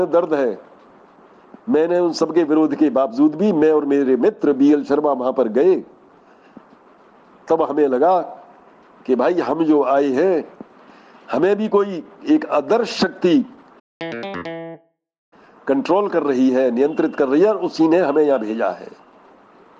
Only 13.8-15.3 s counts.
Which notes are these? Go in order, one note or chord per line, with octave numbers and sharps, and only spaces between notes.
E3
A#2
G3
F2
E3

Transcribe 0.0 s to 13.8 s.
में दर्द है। मैंने उन सबके विरोध के बावजूद भी, मैं और मेरे मित्र बी एल शर्मा वहाँ पर गए। तब हमें लगा कि भाई, हम जो आए हैं, हमें भी कोई एक आदर्श शक्ति